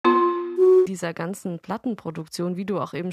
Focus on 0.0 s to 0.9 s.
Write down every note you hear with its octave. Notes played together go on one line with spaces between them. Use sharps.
B3 F4 C6
F#4